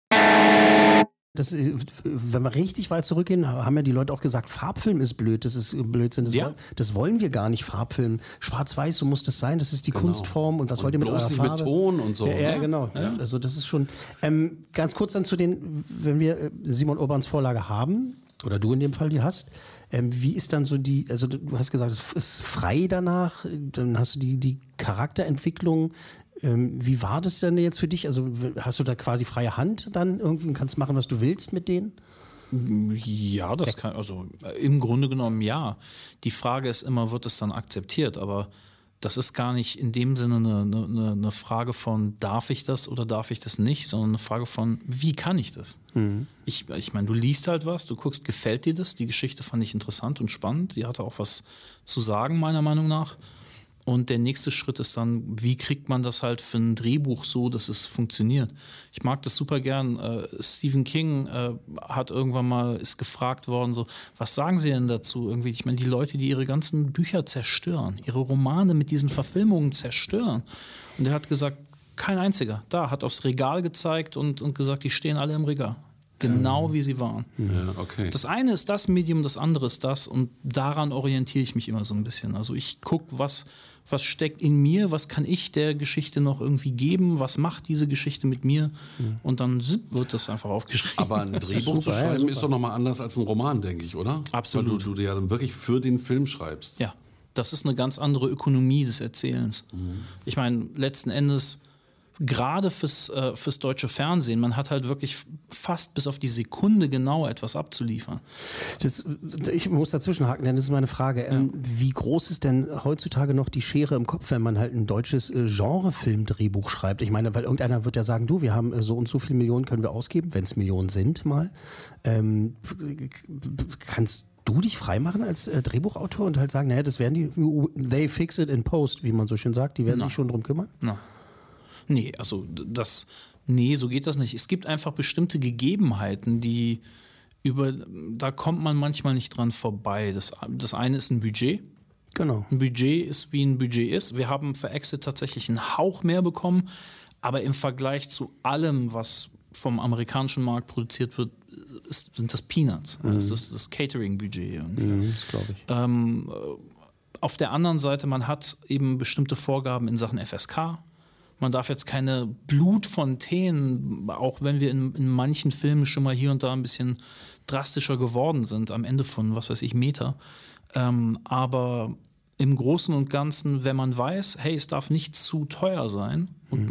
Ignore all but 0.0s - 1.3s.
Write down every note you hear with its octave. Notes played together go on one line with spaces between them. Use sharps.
G#2 A3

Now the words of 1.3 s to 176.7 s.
Das ist, wenn wir richtig weit zurückgehen, haben ja die Leute auch gesagt, Farbfilm ist blöd, das ist Blödsinn. Das, Ja. wollen, das wollen wir gar nicht, Farbfilm. Schwarz-Weiß, so muss das sein, das ist die Kunstform und was Und wollt ihr mit bloß eurer nicht mit Farbe? Ton und so, Ja, ja ne? genau. Also das ist schon. Ähm, ganz kurz dann zu den, wenn wir äh, Simon Urbans Vorlage haben, oder du in dem Fall die hast, ähm, wie ist dann so die, also du hast gesagt, es ist frei danach, dann hast du die, die Charakterentwicklung. Ähm, wie war das denn jetzt für dich? Also hast du da quasi freie Hand dann irgendwie und kannst machen, was du willst mit denen? Ja, das kann, also äh, im Grunde genommen ja. Die Frage ist immer, wird es dann akzeptiert? Aber das ist gar nicht in dem Sinne eine, eine, eine Frage von, darf ich das oder darf ich das nicht, sondern eine Frage von, wie kann ich das? Ich, ich meine, du liest halt was, du guckst, gefällt dir das? Die Geschichte fand ich interessant und spannend. Die hatte auch was zu sagen, meiner Meinung nach. Und der nächste Schritt ist dann, wie kriegt man das halt für ein Drehbuch so, dass es funktioniert? Ich mag das super gern. Äh, Stephen King äh, hat irgendwann mal, ist gefragt worden, so, was sagen Sie denn dazu? Irgendwie, ich meine, die Leute, die ihre ganzen Bücher zerstören, ihre Romane mit diesen Verfilmungen zerstören. Und er hat gesagt, kein einziger. Da, hat aufs Regal gezeigt und, und gesagt, die stehen alle im Regal. Genau wie sie waren. Ja, okay. Das eine ist das Medium, das andere ist das und daran orientiere ich mich immer so ein bisschen. Also ich gucke, was, was steckt in mir, was kann ich der Geschichte noch irgendwie geben, was macht diese Geschichte mit mir und dann wird das einfach aufgeschrieben. Aber ein Drehbuch zu Super, ja, schreiben super. ist doch nochmal anders als ein Roman, denke ich, oder? Absolut. Weil du, du dir ja dann wirklich für den Film schreibst. Ja, das ist eine ganz andere Ökonomie des Erzählens. Ich meine, letzten Endes, gerade fürs, äh, fürs deutsche Fernsehen, man hat halt wirklich fast bis auf die Sekunde genau etwas abzuliefern. Das, ich muss dazwischen haken, denn das ist meine Frage. Ähm, Wie groß ist denn heutzutage noch die Schere im Kopf, wenn man halt ein deutsches äh, Genrefilmdrehbuch schreibt? Ich meine, weil irgendeiner wird ja sagen, du, wir haben äh, so und so viele Millionen können wir ausgeben, wenn es Millionen sind mal. Ähm, kannst du dich freimachen als äh, Drehbuchautor und halt sagen, naja, das werden die, they fix it in post, wie man so schön sagt, die werden Na. sich schon drum kümmern? Na. Nee, also das, nee, so geht das nicht. Es gibt einfach bestimmte Gegebenheiten, die über, da kommt man manchmal nicht dran vorbei. Das, das eine ist ein Budget. Genau. Ein Budget ist, wie ein Budget ist. Wir haben für Exit tatsächlich einen Hauch mehr bekommen, aber im Vergleich zu allem, was vom amerikanischen Markt produziert wird, ist, sind das Peanuts. Das ist das Catering-Budget. Mhm, das glaube ich. Ähm, äh, auf der anderen Seite, man hat eben bestimmte Vorgaben in Sachen FSK. Man darf jetzt keine Blutfontänen, auch wenn wir in, in manchen Filmen schon mal hier und da ein bisschen drastischer geworden sind, am Ende von, was weiß ich, Meter. Ähm, aber im Großen und Ganzen, wenn man weiß, hey, es darf nicht zu teuer sein und